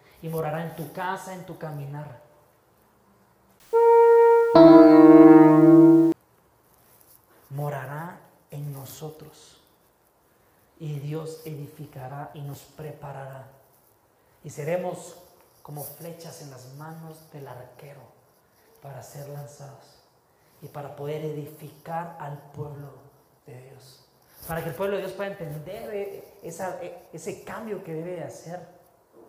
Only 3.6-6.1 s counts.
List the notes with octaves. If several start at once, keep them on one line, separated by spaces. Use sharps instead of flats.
A#4
D#3 E4